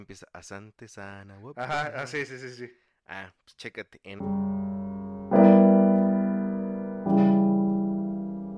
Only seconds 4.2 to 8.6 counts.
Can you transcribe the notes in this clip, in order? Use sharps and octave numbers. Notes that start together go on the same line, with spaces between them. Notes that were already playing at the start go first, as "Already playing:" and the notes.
Already playing: F#2 C#3 G3
G3 B3 E4 A#4 D5
C#3 E3 G3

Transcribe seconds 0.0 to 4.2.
empieza Asante Sana. guapa"? Ajá, ah, sí, sí, sí, sí. Ah, pues chécate, en